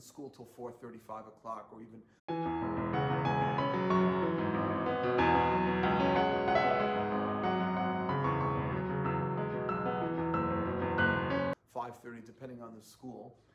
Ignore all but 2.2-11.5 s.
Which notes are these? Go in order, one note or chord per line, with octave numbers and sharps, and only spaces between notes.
E3 G#5
E2
E1
E1
C#3 F#5
E2
E1 G#5
E1
C#4 B5
F#3
F#2 C#6
F#2
E3
G#2
G#1
G#1
B3
B2
E2 G#5
E2
F#3
B2
C#2
C#4
G#3 F#5
B2
C#2 F#5
E5
B3
E5
G#3 F#5
G#2
G#1
G#1
F#3 F#5
F#2
G#1 F#5
G#1
C#3 B5
E2 C#6
E1 C#6
E1
F#3
C#3
E2 E6
E2
G#3
B2
B1 E6
B3
E3
E2
F#1 E6
F#1
B2
E2
F#1 F#6
F#1
C#4